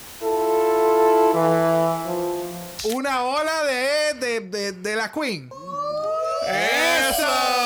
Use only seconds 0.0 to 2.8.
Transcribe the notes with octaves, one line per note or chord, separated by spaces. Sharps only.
E4 F4 A4
E3
F3